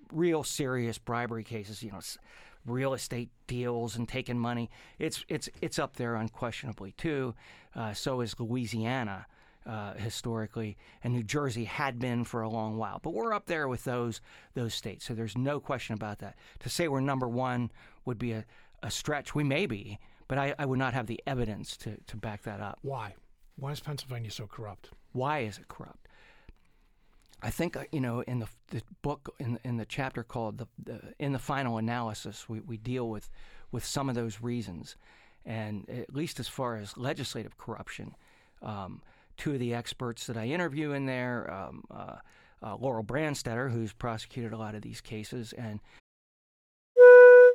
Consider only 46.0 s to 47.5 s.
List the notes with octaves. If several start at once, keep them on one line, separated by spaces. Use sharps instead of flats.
B4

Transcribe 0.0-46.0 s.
real serious bribery cases, you know, real estate deals and taking money, it's it's it's up there unquestionably too. Uh, so is Louisiana uh, historically, and New Jersey had been for a long while. But we're up there with those those states, so there's no question about that. To say we're number one would be a, a stretch. We may be, but I, I would not have the evidence to, to back that up. Why? Why is Pennsylvania so corrupt? Why is it corrupt? I think uh, you know in the, the book in in the chapter called the, the, in the final analysis we, we deal with with some of those reasons, and at least as far as legislative corruption, um, two of the experts that I interview in there, um, uh, uh, Laurel Brandstetter, who's prosecuted a lot of these cases and